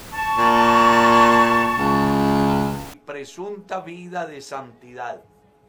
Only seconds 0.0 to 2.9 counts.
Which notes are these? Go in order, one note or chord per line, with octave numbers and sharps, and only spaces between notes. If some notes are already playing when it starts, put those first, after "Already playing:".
A5 C#6
A#2
C#2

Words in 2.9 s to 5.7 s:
presunta vida de santidad,